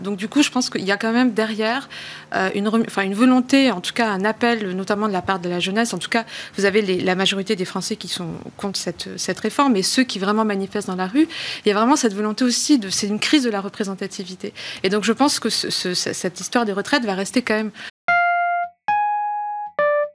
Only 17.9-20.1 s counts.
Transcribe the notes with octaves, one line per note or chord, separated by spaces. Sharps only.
F5
G#5
D5